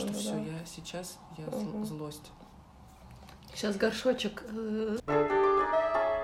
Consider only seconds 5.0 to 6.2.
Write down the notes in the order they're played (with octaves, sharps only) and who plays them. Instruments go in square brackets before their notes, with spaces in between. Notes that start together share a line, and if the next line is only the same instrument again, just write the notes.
[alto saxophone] D3 [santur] G#4 A4 E5
[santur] D4 [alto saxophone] G4
[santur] D6
D#4 D5 G#5
[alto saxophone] E5
[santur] C#4 G#4 A5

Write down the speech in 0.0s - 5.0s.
что Да, все, да. я сейчас, я Мгм. злость. Сейчас горшочек э,